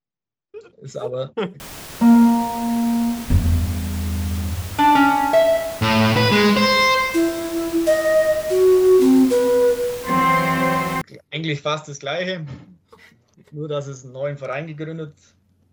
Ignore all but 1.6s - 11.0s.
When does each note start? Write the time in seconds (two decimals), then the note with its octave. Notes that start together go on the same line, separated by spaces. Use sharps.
2.01 A#3
3.30 E2 G2
4.78 D4
4.95 C#4
5.33 E5
5.82 A2
6.17 B4
6.32 G#3
6.57 C5
7.14 E4
7.87 D#5
8.50 F#4
9.00 C4
9.30 B4
10.07 E3 F#3 C4 C5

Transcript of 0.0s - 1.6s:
Ist aber